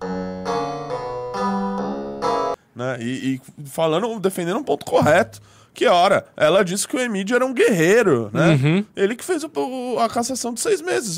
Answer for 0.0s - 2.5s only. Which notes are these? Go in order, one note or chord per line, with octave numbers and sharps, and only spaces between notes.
F#2
D3 A#3 C#4
B2
G3 B3
C#2
C#3 E3 A#3 E4